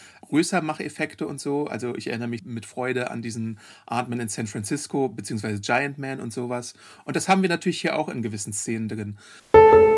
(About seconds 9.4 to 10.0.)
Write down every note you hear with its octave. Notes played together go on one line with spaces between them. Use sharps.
A4
A4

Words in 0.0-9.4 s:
Größermacheffekte und so. Also ich erinnere mich mit Freude an diesen Ant-Man in San Francisco, beziehungsweise Giant Man und sowas. Und das haben wir natürlich hier auch in gewissen Szenen drin.